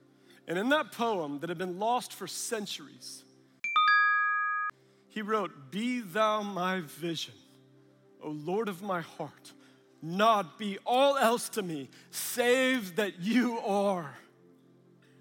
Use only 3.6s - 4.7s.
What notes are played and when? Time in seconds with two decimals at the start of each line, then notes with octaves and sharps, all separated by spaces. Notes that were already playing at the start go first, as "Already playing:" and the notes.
3.64 D7
3.76 D#6
3.88 G#6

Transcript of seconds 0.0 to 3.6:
And in that poem that had been lost for centuries,